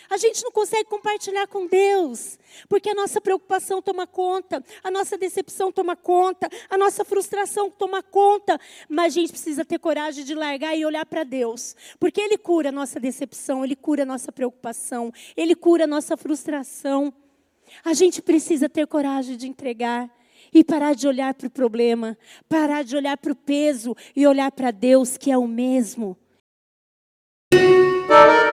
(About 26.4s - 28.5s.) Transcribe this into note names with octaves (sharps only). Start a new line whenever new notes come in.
F#4
D#4 A4 D5
A#4